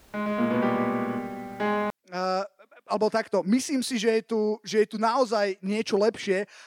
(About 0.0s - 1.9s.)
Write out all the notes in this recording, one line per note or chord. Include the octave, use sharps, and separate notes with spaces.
G#3
G#3
A#2 A#3
B2 B3
G3 G4
G#3 G#4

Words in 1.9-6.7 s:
uh, alebo takto, myslím si, že je, tu, že je tu naozaj niečo lepšie,